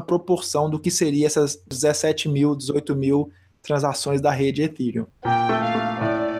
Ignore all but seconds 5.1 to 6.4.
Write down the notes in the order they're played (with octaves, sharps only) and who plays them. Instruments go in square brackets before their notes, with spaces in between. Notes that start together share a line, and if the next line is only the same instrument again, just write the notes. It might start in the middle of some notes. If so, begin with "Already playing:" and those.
[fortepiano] A#2 [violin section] G5
[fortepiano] A3
[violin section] F5
[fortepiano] A3
[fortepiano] A2 [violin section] D5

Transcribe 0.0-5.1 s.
proporção do que seria essas 17 mil, 18 mil transações da rede Ethereum.